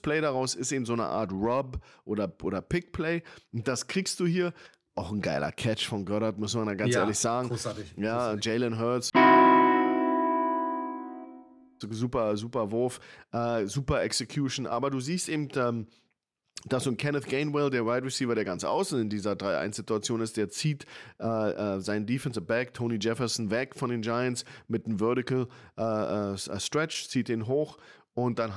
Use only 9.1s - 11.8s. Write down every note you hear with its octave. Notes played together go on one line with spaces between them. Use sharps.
C4 D#4 E4 F#4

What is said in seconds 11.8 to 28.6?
super, super Wurf, äh, super Execution. Aber du siehst eben, ähm, dass so ein Kenneth Gainwell, der Wide Receiver, der ganz außen in dieser 3-1-Situation ist, der zieht äh, äh, seinen Defensive Back, Tony Jefferson, weg von den Giants mit einem Vertical äh, äh, Stretch, zieht den hoch und dann